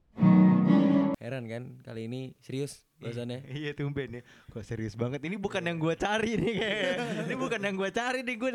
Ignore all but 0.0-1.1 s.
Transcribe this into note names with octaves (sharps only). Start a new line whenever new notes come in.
B2 D#3 F#3 A3
D#3 E3 G3 G#3 C#4 D4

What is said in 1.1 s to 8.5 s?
Heran kan kali ini serius bahasannya. Iya tumben ya. Kok serius banget. Ini bukan yang gua cari nih kayak. ini bukan yang gua cari nih. Gue